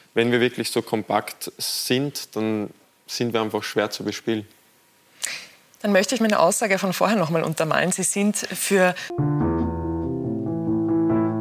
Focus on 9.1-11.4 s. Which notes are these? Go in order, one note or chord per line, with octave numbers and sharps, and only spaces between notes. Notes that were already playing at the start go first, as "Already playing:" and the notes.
Already playing: F4
D3
E2
E2
E3
C3
A2
E3
A2
E3
A2 E4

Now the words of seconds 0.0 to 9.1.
wenn wir wirklich so kompakt sind, dann sind wir einfach schwer zu bespielen. Dann möchte ich meine Aussage von vorher noch mal untermalen. Sie sind für